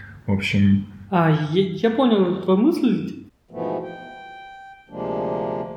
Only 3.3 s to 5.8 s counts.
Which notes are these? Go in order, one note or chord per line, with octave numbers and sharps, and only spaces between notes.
G#2 B2 E3 F3 A3 B3
G5
D2 C3 F3 G#3 A#3 D4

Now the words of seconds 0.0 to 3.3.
В общем... А, я, я понял твою мысль.